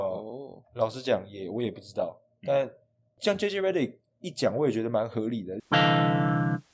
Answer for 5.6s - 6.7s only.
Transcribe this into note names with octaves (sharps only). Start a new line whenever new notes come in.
C2 D3 E3 A4 D#5 F5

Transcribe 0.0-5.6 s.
哦，老实讲也我也不知道。但 像 JJ Redick 一讲，我也觉得蛮合理的。